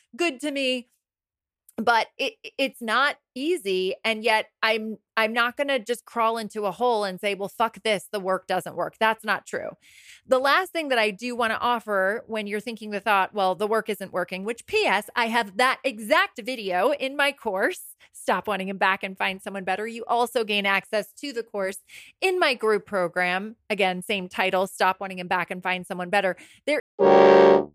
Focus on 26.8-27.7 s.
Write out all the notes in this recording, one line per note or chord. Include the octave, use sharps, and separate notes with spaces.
D2 G3 G4 A#4 C#5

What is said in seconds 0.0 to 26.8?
good to me but it, it's not easy and yet i'm i'm not going to just crawl into a hole and say well fuck this the work doesn't work. That's not true. The last thing that i do want to offer when you're thinking the thought well the work isn't working which ps i have that exact video in my course stop wanting him back and find someone better. You also gain access to the course in my group program. Again same title stop wanting him back and find someone better. There